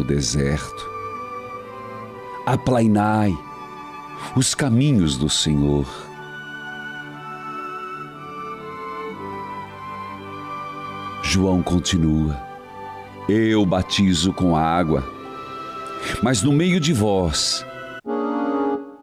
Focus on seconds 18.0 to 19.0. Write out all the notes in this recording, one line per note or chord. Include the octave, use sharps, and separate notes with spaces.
A#3 C#4 D4 G#4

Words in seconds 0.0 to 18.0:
deserto aplainai os caminhos do Senhor. João continua: Eu batizo com água, mas no meio de vós